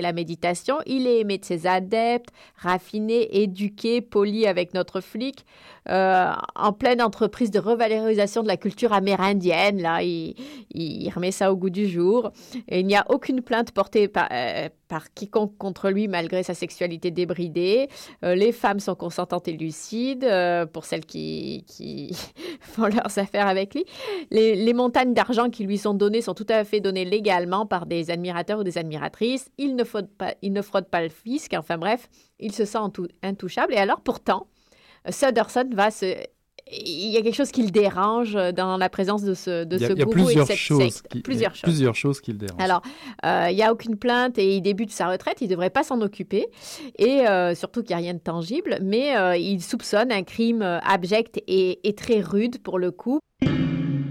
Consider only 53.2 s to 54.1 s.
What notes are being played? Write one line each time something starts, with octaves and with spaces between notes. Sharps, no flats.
C#3 E3 C4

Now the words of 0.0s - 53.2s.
la méditation. Il est aimé de ses adeptes, raffiné, éduqué, poli avec notre flic, euh, en pleine entreprise de revalorisation de la culture amérindienne. Là, il, remet ça au goût du jour. Et il n'y a aucune plainte portée par, euh, par quiconque contre lui malgré sa sexualité débridée. Euh, les femmes sont consentantes et lucides, euh, pour celles qui, font leurs affaires avec lui. Les, montagnes d'argent qui lui sont données sont tout à fait données légalement par des admirateurs ou des admiratrices. Il ne fraude pas, il ne fraude pas le fisc. Enfin bref, il se sent intouchable. Et alors pourtant, Sutherson va se il y a quelque chose qui le dérange dans la présence de ce, de ce gourou et de cette secte. plusieurs choses. Plusieurs choses qui le dérangent. Alors, euh, il n'y a aucune plainte et il débute sa retraite. Il ne devrait pas s'en occuper. Et euh, surtout qu'il n'y a rien de tangible. Mais euh, il soupçonne un crime abject et, et, très rude pour le coup,